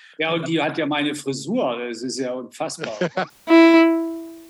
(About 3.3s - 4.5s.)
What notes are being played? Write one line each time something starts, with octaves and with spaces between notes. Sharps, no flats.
E4